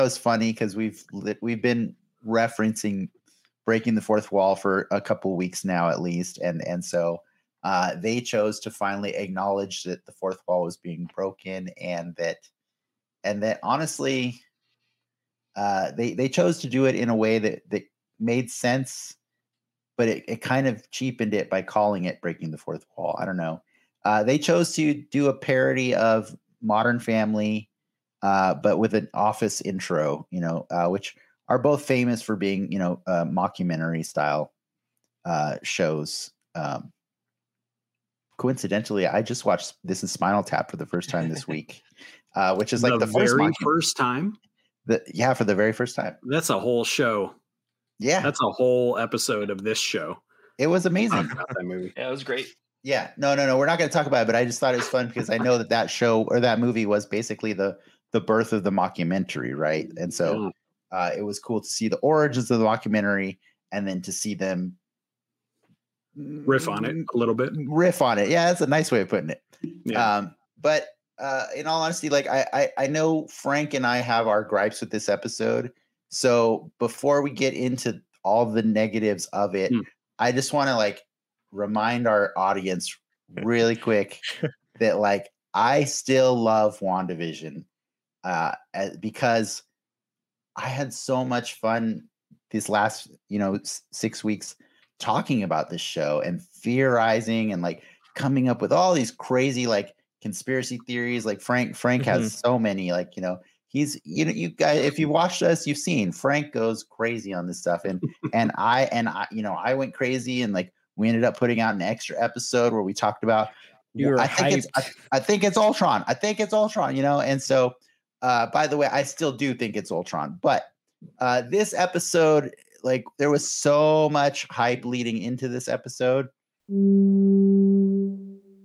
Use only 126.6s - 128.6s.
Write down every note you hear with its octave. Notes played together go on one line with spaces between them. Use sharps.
G3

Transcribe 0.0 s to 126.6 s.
was funny because we've we've been referencing breaking the fourth wall for a couple weeks now, at least, and and so uh, they chose to finally acknowledge that the fourth wall was being broken, and that and that honestly, uh, they they chose to do it in a way that that made sense but it, it kind of cheapened it by calling it breaking the fourth wall. I don't know. Uh, they chose to do a parody of modern family uh, but with an office intro you know uh, which are both famous for being you know uh, mockumentary style shows um, coincidentally i just watched this is spinal tap for the first time this week uh, which is like the, first very mockumentary first time. The, yeah, for the very first time. That's a whole show. Yeah, That's a whole episode of this show. it was amazing. That movie. Yeah, it was great. Yeah, no, no, no. We're not going to talk about it, but I just thought it was fun because I know that that show or that movie was basically the the birth of the mockumentary, right? And so uh, it was cool to see the origins of the mockumentary and then to see them riff on it a little bit. Riff on it. Yeah, that's a nice way of putting it. Yeah. Um, but uh, in all honesty, like I, I, I know Frank and I have our gripes with this episode. So before we get into all the negatives of it, Hmm. I just want to like remind our audience really quick that like I still love WandaVision uh, because I had so much fun these last you know s- six weeks talking about this show and theorizing and like coming up with all these crazy like conspiracy theories like frank frank has so many like you know he's you know you guys if you watched us you've seen frank goes crazy on this stuff. And and i and i you know i went crazy and like we ended up putting out an extra episode where we talked about You were i think it's. I, I think it's ultron. I think it's ultron you know? And so uh by the way i still do think it's ultron. But uh this episode like there was so much hype leading into this episode